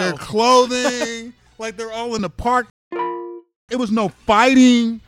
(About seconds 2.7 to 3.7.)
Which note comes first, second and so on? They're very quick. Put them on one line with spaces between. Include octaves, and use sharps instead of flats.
F4 A#4 B5